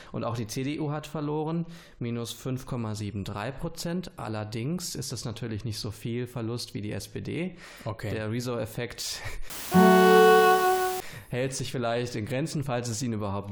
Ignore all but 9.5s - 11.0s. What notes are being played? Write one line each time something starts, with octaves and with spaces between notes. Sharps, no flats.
F#3 A3 F#4 A4